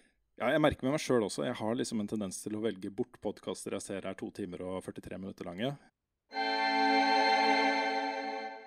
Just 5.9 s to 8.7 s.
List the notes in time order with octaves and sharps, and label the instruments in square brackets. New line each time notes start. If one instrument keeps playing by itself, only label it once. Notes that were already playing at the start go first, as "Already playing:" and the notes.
[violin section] A3 C#4 G5 A5 C7